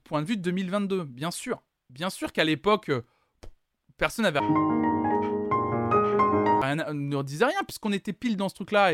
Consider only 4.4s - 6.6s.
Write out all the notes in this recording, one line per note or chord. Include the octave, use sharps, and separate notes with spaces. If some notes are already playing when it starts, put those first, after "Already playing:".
Already playing: G#2 A#5
D#3
C6
A#3
A#5
G#2
G#5
G#3 A#5
G#3
A#2 C6
A#2
G#3 D#6
G#3
C6
G#2
A#5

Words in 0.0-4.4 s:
point de vue de 2022, bien sûr. Bien sûr qu'à l'époque, euh, personne n'avait